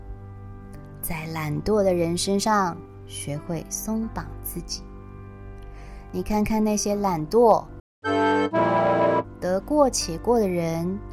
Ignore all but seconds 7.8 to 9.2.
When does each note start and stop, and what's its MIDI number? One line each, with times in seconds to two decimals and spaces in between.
8.05 8.45 43
8.05 8.45 69
8.05 8.45 91
8.53 9.19 41
8.53 9.19 46
8.53 9.19 55
8.53 9.19 64